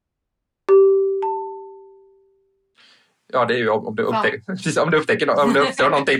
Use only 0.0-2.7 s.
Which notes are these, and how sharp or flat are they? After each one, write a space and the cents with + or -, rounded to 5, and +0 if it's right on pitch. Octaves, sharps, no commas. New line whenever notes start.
G4 -10
A5 +20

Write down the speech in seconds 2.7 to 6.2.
Ja, det är ju om, om, du, upptäcker, om du upptäcker om det uppstår någonting